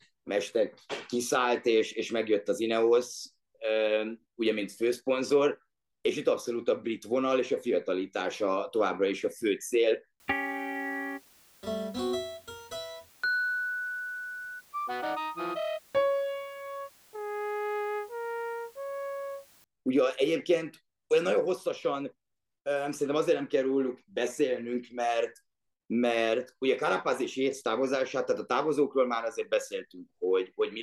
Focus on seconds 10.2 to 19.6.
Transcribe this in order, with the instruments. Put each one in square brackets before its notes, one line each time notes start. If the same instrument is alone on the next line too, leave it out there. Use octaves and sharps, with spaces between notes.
[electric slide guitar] C#4 G4
[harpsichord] G3 A3
B3 C4 F#4
E5
A#4
B4 E5
[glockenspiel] F#6
[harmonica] D6
B3 F#4 F#5
D#4 D5 F#5
A#5 D#6
E3 F3 D#6
D#5 E5
[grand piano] C#5
[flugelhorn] G#4
A#4
C#5